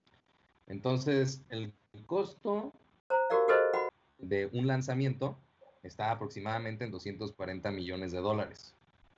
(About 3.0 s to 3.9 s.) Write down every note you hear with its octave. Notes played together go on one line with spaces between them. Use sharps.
C5 A#5
F#4 G4 A#4 D5 F5
F#4 G4 A4 B4 C5 D#5
F#4 F#5 B5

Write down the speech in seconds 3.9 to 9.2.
de un lanzamiento está aproximadamente en 240 millones de dólares